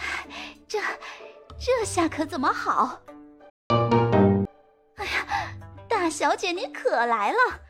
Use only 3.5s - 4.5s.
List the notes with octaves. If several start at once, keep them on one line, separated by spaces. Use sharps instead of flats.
A#2 D5
A#2 A#4
G2 D#4